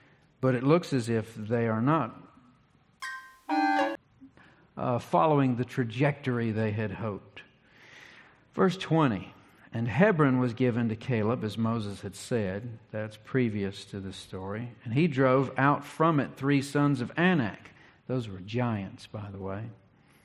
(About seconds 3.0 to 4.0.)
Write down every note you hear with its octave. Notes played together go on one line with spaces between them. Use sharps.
C6 G6 A#6
D4 D#4 G5 G#5
E4 C#5 D5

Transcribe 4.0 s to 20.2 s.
uh, following the trajectory they had hoped. Verse 20 and Hebron was given to Caleb, as Moses had said. That's previous to this story. And he drove out from it three sons of Anak. Those were giants, by the way.